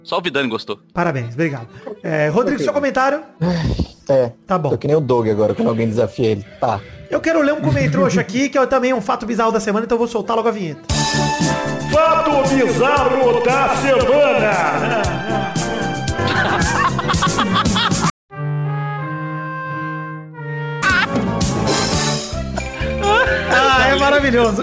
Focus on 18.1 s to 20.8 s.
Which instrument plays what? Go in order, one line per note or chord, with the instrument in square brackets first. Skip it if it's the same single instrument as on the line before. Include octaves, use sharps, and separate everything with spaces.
[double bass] D3 [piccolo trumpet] G4
[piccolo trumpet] G#4
[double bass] D#3 [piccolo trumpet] C5
[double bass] D#3
[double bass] D3 [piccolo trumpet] A#4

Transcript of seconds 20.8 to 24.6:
Ah, é maravilhoso.